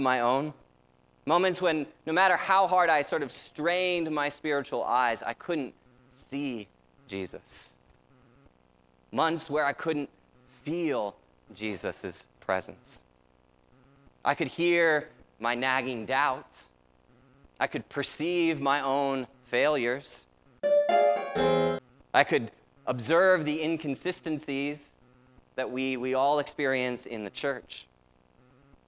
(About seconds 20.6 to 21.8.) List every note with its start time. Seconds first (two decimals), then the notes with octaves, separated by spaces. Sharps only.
20.63 D5
20.89 G#4 D5 F5
21.16 C#5 G5
21.35 E2 C4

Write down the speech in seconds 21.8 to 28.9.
I could observe the inconsistencies that we, we all experience in the church